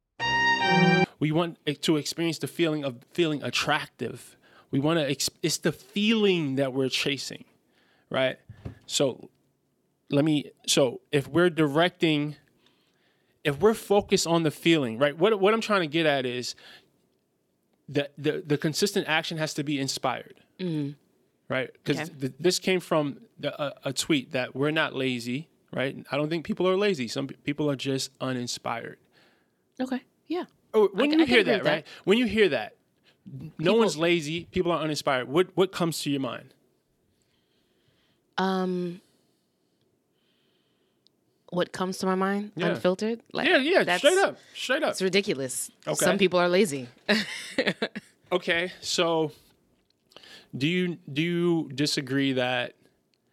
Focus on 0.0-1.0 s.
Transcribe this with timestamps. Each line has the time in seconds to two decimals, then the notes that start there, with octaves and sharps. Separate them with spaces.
0.20 C2 A#5
0.63 E3 F#3 G5